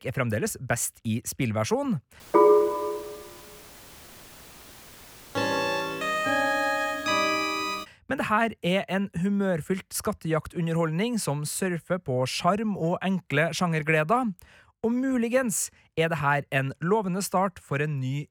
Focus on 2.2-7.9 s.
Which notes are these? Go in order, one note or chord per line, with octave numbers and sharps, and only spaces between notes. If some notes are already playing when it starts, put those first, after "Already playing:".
F4 G#4 D5
E3 G3 C#4 C5 A5
D#5
C#4 D4 G#5
G3 D#4 B5 D6 D#6